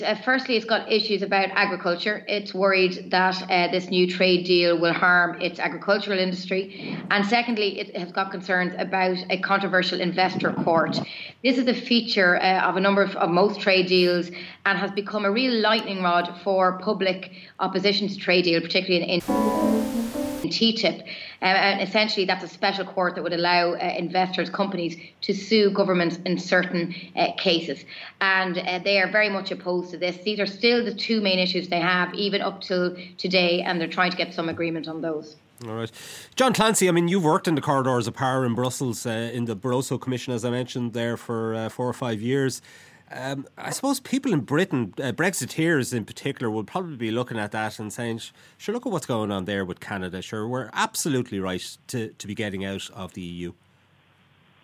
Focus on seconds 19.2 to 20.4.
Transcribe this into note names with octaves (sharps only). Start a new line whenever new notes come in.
G#3 B3 C#4
A3
G#3
D#4
A3 C4 D4
A#3
C4 D4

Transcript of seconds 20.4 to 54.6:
in TTIP. Uh, and essentially, that's a special court that would allow uh, investors, companies, to sue governments in certain uh, cases. And they are very much opposed opposed to this. These are still the two main issues they have, even up till today, and they're trying to get some agreement on those. All right. John Clancy, I mean, you've worked in the corridors of power in Brussels, uh, in the Barroso Commission, as I mentioned, there for uh, four or five years. Um, I suppose people in Britain, uh, Brexiteers in particular, will probably be looking at that and saying, sure, look at what's going on there with Canada. Sure, we're absolutely right to, to be getting out of the EU.